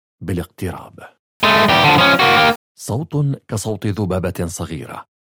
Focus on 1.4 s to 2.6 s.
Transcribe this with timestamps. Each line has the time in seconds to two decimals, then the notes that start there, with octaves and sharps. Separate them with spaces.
1.43 G#3 A3
1.69 E2 G4
1.84 D3 F3
1.98 F3 C#4
2.20 A#3 F#4
2.37 A#3 G4